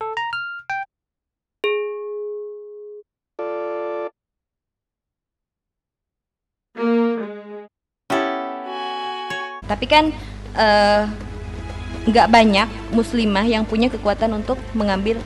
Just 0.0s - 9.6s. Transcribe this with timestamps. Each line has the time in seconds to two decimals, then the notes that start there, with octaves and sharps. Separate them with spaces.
0.01 A4
0.17 A#5
0.33 F6
0.70 G5
1.64 G#4
3.39 F4 A4 D5
6.78 A#3
7.23 G#3
8.10 B3 C#4 E4 G4 A4
8.65 F#4 G#5
9.30 C#5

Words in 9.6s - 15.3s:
tapi kan uh, nggak banyak muslimah yang punya kekuatan untuk mengambil